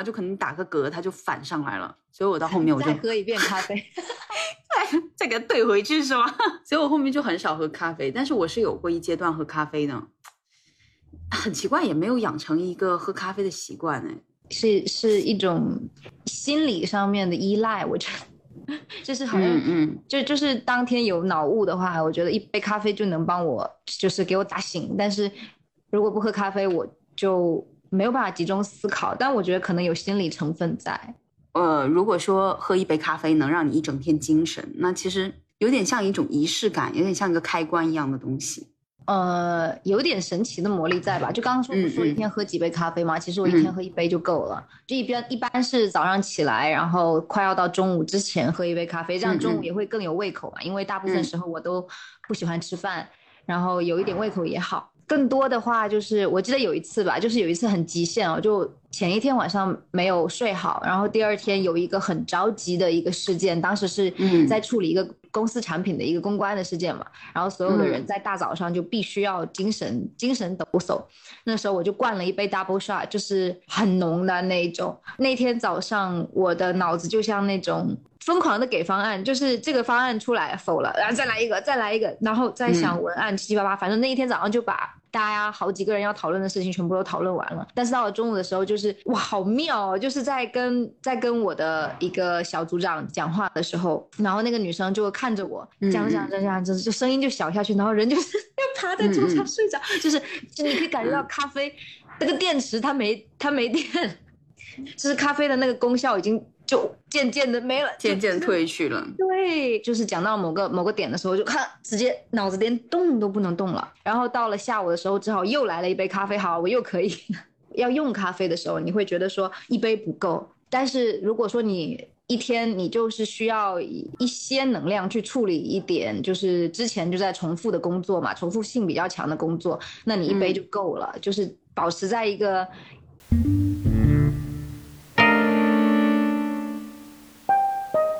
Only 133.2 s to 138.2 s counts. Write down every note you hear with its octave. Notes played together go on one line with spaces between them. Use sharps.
E2 A#3
G2 D4
F1 A2 C3
D2 A#2 D3
A3 C#4 D4 A#4 D#5 F5
G5
D#5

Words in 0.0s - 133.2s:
就可能打个嗝，它就反上来了，所以我到后面我就 再喝一遍咖啡，再再给它怼回去是吗？所以我后面就很少喝咖啡，但是我是有过一阶段喝咖啡的，很奇怪，也没有养成一个喝咖啡的习惯哎。是是一种心理上面的依赖，我觉得就是好像，嗯，就就是当天有脑雾的话，我觉得一杯咖啡就能帮我，就是给我打醒。但是如果不喝咖啡，我就没有办法集中思考。但我觉得可能有心理成分在。呃，如果说喝一杯咖啡能让你一整天精神，那其实有点像一种仪式感，有点像一个开关一样的东西。呃，有点神奇的魔力在吧？就刚刚说不说一天喝几杯咖啡吗？其实我一天喝一杯就够了。就一边一般是早上起来，然后快要到中午之前喝一杯咖啡，这样中午也会更有胃口嘛。因为大部分时候我都不喜欢吃饭，然后有一点胃口也好。更多的话就是，我记得有一次吧，就是有一次很极限哦，就前一天晚上没有睡好，然后第二天有一个很着急的一个事件，当时是在处理一个。公司产品的一个公关的事件嘛，然后所有的人在大早上就必须要精神精神抖擞。那时候我就灌了一杯 double shot，就是很浓的那种。那天早上我的脑子就像那种疯狂的给方案，就是这个方案出来否了，然后再来一个，再来一个，然后再想文案七七八八，反正那一天早上就把。大家好几个人要讨论的事情全部都讨论完了，但是到了中午的时候，就是哇，好妙哦！就是在跟在跟我的一个小组长讲话的时候，然后那个女生就看着我讲讲讲讲，就就声音就小下去，然后人就是要趴在桌上睡着，就是就你可以感觉到咖啡那个电池它没它没电，就是咖啡的那个功效已经。就渐渐的没了，渐渐退去了。对，就是讲到某个某个点的时候，就看直接脑子连动都不能动了。然后到了下午的时候，只好又来了一杯咖啡。好，我又可以要用咖啡的时候，你会觉得说一杯不够。但是如果说你一天你就是需要一些能量去处理一点，就是之前就在重复的工作嘛，重复性比较强的工作，那你一杯就够了，就是保持在一个